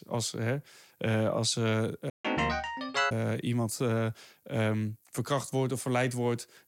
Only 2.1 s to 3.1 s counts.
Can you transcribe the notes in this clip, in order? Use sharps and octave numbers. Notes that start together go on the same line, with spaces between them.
A3 B3 C4 D4 D#4 F#4
D2 F3 A#3 F4 A#5 C6
D#5 F#5 G5
A#5
C4 D5
G#4 C#5 F5 B5 E6 F#6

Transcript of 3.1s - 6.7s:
eh, iemand eh, ehm, verkracht wordt of verleid wordt.